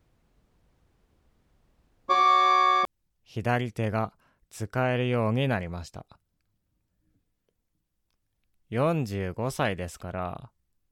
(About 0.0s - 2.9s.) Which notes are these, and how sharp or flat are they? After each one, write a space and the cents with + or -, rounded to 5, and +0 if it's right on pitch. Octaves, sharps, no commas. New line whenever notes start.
F#4 +0 C#5 +0 D6 +0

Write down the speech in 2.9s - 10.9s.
左手が使えるようになりました。45歳ですから、